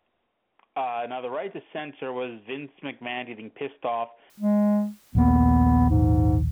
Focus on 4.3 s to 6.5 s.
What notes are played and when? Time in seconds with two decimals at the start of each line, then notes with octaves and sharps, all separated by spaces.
4.40 G#3
5.15 A#1 D#2 A#3 B3
5.89 G#2